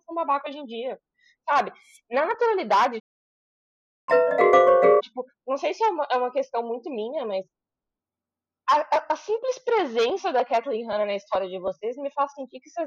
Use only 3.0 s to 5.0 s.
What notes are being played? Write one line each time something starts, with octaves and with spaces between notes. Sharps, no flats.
B4 E5 A#5 C6
D5 D#5
F#4 G#4 A#4 F5
C5 F5 D6
C5 C#5 C#6
G4 G#4 A#4 D5 F5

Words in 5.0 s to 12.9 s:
tipo, não sei se é uma, é uma questão muito minha, mas a, a- a simples presença da Kathleen Hanna na história de vocês me faz sentir que vocês